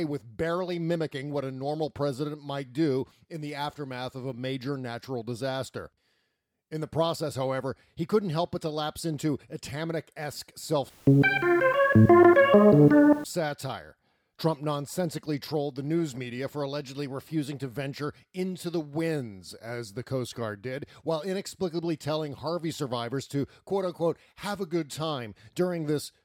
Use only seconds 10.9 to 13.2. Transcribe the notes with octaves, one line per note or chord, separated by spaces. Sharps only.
C#3
G5
F4
C5
C#5
A2
F4
F4
C#5
G#3
D3
D4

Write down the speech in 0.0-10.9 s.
with barely mimicking what a normal president might do in the aftermath of a major natural disaster. In the process, however, he couldn't help but to lapse into Atamanuik esque self